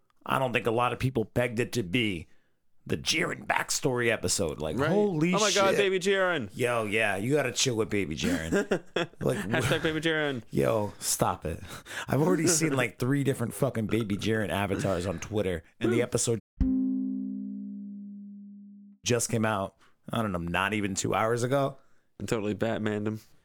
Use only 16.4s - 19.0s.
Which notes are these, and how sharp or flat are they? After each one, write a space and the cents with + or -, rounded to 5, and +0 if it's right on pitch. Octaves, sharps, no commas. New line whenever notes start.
G#3 -45 C4 +0